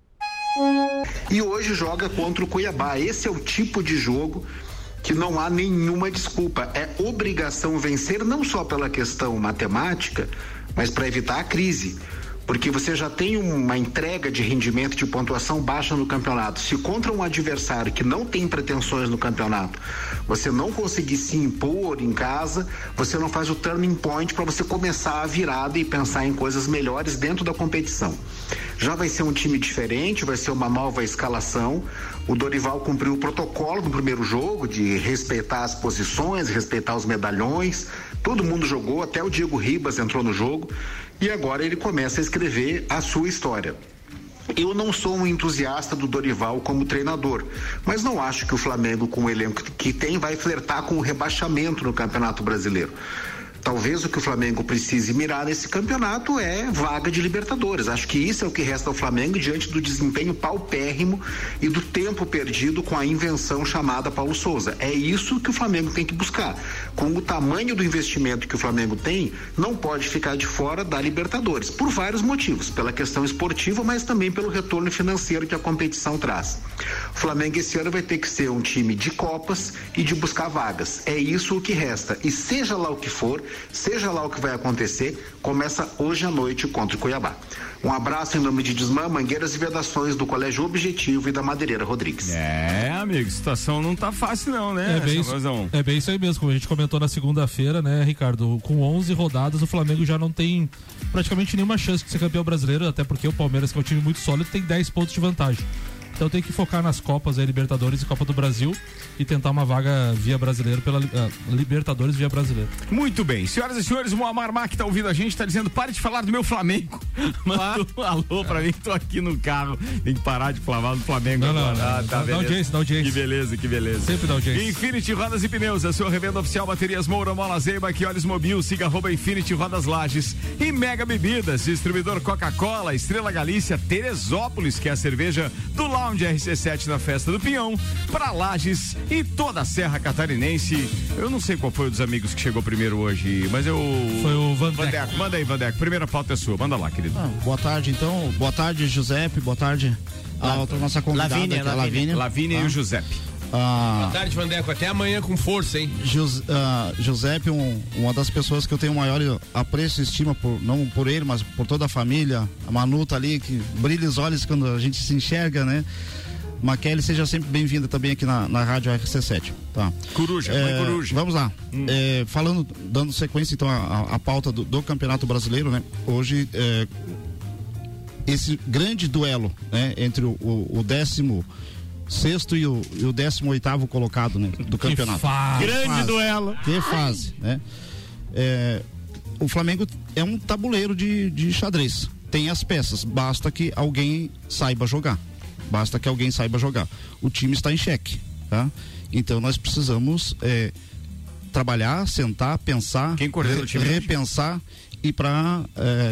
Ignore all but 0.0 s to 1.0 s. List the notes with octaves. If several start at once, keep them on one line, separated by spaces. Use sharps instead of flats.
G#5
C#4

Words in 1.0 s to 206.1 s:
E hoje joga contra o Cuiabá. Esse é o tipo de jogo que não há nenhuma desculpa. É obrigação vencer, não só pela questão matemática, mas para evitar a crise porque você já tem uma entrega de rendimento de pontuação baixa no campeonato. Se contra um adversário que não tem pretensões no campeonato, você não conseguir se impor em casa, você não faz o turning point para você começar a virada e pensar em coisas melhores dentro da competição. Já vai ser um time diferente, vai ser uma nova escalação. O Dorival cumpriu o protocolo no primeiro jogo de respeitar as posições, respeitar os medalhões. Todo mundo jogou, até o Diego Ribas entrou no jogo e agora ele começa a escrever a sua história. Eu não sou um entusiasta do Dorival como treinador, mas não acho que o Flamengo, com o elenco que tem, vai flertar com o rebaixamento no Campeonato Brasileiro. Talvez o que o Flamengo precise mirar nesse campeonato é vaga de Libertadores. Acho que isso é o que resta ao Flamengo diante do desempenho paupérrimo e do tempo perdido com a invenção chamada Paulo Souza. É isso que o Flamengo tem que buscar. Com o tamanho do investimento que o Flamengo tem, não pode ficar de fora da Libertadores, por vários motivos, pela questão esportiva, mas também pelo retorno financeiro que a competição traz. O Flamengo esse ano vai ter que ser um time de copas e de buscar vagas. É isso o que resta. E seja lá o que for, Seja lá o que vai acontecer, começa hoje à noite contra o Cuiabá. Um abraço em nome de Desmã, Mangueiras e Vedações do Colégio Objetivo e da Madeireira Rodrigues. É, amigo, a situação não tá fácil não, né? É bem, isso, é bem isso aí mesmo, como a gente comentou na segunda-feira, né, Ricardo? Com 11 rodadas, o Flamengo já não tem praticamente nenhuma chance de ser campeão brasileiro, até porque o Palmeiras, que é um time muito sólido, tem 10 pontos de vantagem. Então tem que focar nas Copas aí, Libertadores e Copa do Brasil e tentar uma vaga via brasileiro pela uh, Libertadores via brasileiro. Muito bem. Senhoras e senhores, o Muammar Mac tá ouvindo a gente, tá dizendo, pare de falar do meu Flamengo. Manda um alô pra mim, tô aqui no carro. Tem que parar de falar do Flamengo não, agora. Não, não, ah, tá, dá audiência, dá audiência. Que beleza, que beleza. Sempre dá audiência. Infinity Rodas e Pneus, a sua revenda oficial Baterias Moura, Mola Zeiba, que olhos mobil, siga arroba Infinity Rodas Lages e Mega Bebidas, distribuidor Coca-Cola, Estrela Galícia, Teresópolis, que é a cerveja do Lounge RC7 na festa do Pinhão, para Lages e toda a Serra Catarinense. Eu não sei qual foi o dos amigos que chegou primeiro hoje, mas eu. Foi o Vandeco. Vandeco. Manda aí, Vandeco. Primeira pauta é sua. Manda lá, querido. Ah, boa tarde, então. Boa tarde, Giuseppe. Boa tarde. A outra nossa convidada, Lavínia, aqui, Lavínia. Lavínia ah. e o Giuseppe. Ah, Boa tarde, Vandeco. Até amanhã com força, hein? Jus, uh, Giuseppe, um, uma das pessoas que eu tenho maior apreço e estima, por, não por ele, mas por toda a família. A Manu tá ali, que brilha os olhos quando a gente se enxerga, né? Maquele, seja sempre bem-vinda também aqui na, na Rádio RC7. Tá. Coruja, é, coruja. Vamos lá. Hum. É, falando, dando sequência então a pauta do, do, Campeonato Brasileiro, né? Hoje, é, esse grande duelo, né? Entre o, o, o décimo sexto e o, e o décimo oitavo colocado né, do campeonato. Fase. Grande fase, duelo. Que fase, né? É, o Flamengo é um tabuleiro de, de xadrez. Tem as peças, basta que alguém saiba jogar. Basta que alguém saiba jogar. O time está em xeque. tá? Então nós precisamos é, trabalhar, sentar, pensar, Quem coordena o time hoje? repensar e para